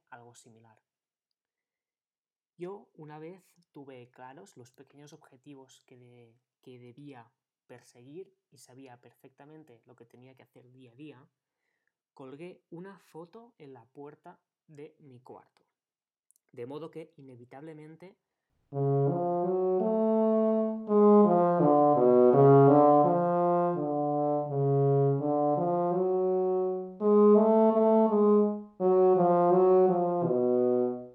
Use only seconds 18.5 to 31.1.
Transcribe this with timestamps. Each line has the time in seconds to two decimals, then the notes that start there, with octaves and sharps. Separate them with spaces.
18.73 C#3
19.09 F3
19.44 F#3
19.81 A3
20.88 G#3
21.25 F3
21.60 D3
21.96 B2
22.33 C#3
22.68 D3
23.05 F3
23.76 D3
24.48 C#3
25.20 D3
25.57 F3
25.92 F#3
27.01 G#3
27.36 A3
27.73 A3
28.09 G#3
28.81 F#3
29.17 F3
29.52 F#3
29.88 F3
30.24 B2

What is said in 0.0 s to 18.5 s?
algo similar. Yo una vez tuve claros los pequeños objetivos que, que debía perseguir y sabía perfectamente lo que tenía que hacer día a día, colgué una foto en la puerta de mi cuarto. De modo que inevitablemente